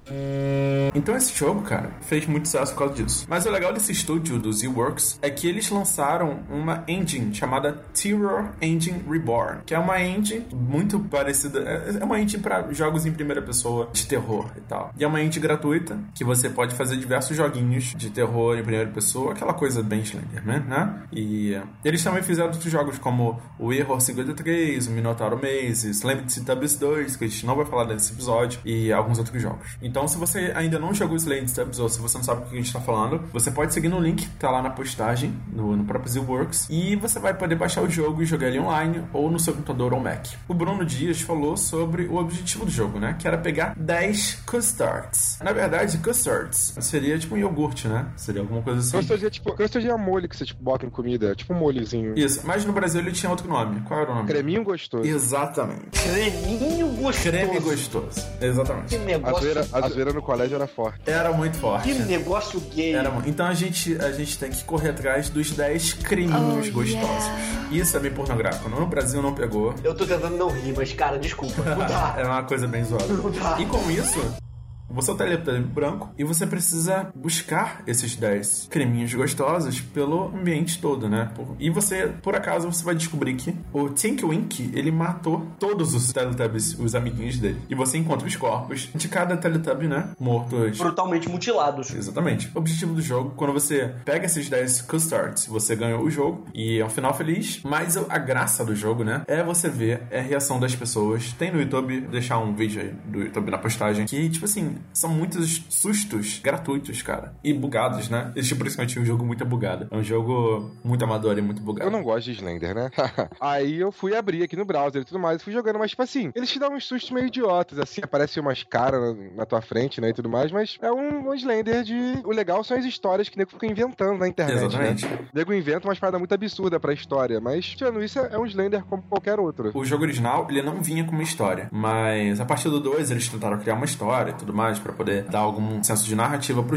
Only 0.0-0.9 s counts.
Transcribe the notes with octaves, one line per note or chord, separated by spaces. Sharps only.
C#3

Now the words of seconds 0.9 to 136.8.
Então esse jogo, cara, fez muito sucesso por causa disso. Mas o legal desse estúdio do Z-Works é que eles lançaram uma engine chamada Terror Engine Reborn, que é uma engine muito parecida, é é uma engine para jogos em primeira pessoa de terror e tal. E é uma engine gratuita que você pode fazer diversos joguinhos de terror em primeira pessoa, aquela coisa bem Slenderman, né? E eh, eles também fizeram outros jogos como o Error 53, o Minotauro Maze, Slendy Tubbies 2, que a gente não vai falar nesse episódio, e alguns outros jogos. Então, se você ainda não jogou Slendy Tubbies ou se você não sabe o que a gente tá falando, você pode seguir no link que tá lá na postagem, no, no próprio ZWorks, e você vai poder baixar o jogo e jogar ele online ou no seu computador O Bruno Dias falou sobre o objetivo do jogo, né? Que era pegar 10 custards. Na verdade, custards seria tipo um iogurte, né? Seria alguma coisa assim. Custard é tipo, custard é molho que você tipo, bota em comida, é tipo um molhozinho. Isso, mas no Brasil ele tinha outro nome. Qual era o nome? Creminho gostoso. Exatamente. Creminho gostoso. Creme gostoso. Exatamente. Que A negócio, zoeira, a zoeira no colégio era forte. Era muito forte. que negócio gay. Era Então a gente, a gente tem que correr atrás dos 10 creminhos Oh, gostosos. yeah. Isso é bem pornográfico. No Brasil não pegou. Eu tô tentando não rir, mas cara, desculpa. Não dá. é uma coisa bem zoada. Não dá. E com isso, você é o teletubby branco e você precisa buscar esses 10 creminhos gostosos pelo ambiente todo, né? E você, por acaso, você vai descobrir que o Tinky Winky, ele matou todos os Teletubbies, os amiguinhos dele. E você encontra os corpos de cada Teletubby, né? Mortos. Brutalmente mutilados. Exatamente. O objetivo do jogo, quando você pega esses 10 custards, você ganha o jogo e é um final feliz. Mas a graça do jogo, né, é você ver a reação das pessoas. Tem no YouTube, deixar um vídeo aí do YouTube na postagem, que, tipo assim, são muitos sustos gratuitos, cara. E bugados, né? Esse por isso que eu tinha um jogo muito bugado. É um jogo muito amador e muito bugado. Eu não gosto de Slender, né? Aí eu fui abrir aqui no browser e tudo mais, fui jogando, mas tipo assim, eles te dão uns sustos meio idiotas, assim, aparece umas caras na, na tua frente, né, e tudo mais, mas é um, um Slender de... O legal são as histórias que o nego fica inventando na internet, Exatamente. né? O nego inventa umas paradas muito absurdas pra história, mas, tirando isso, é é um Slender como qualquer outro. O jogo original, ele não vinha com uma história, mas a partir do 2 eles tentaram criar uma história e tudo mais pra poder dar algum senso de narrativa pro